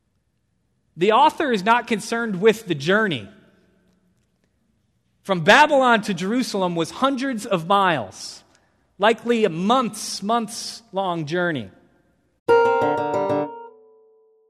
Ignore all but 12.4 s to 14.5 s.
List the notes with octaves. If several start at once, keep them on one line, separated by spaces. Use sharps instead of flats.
C4 A#4
C4
D3
D3
G3
D3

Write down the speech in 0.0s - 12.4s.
The author is not concerned with the journey. From Babylon to Jerusalem was hundreds of miles, likely a months, months long journey.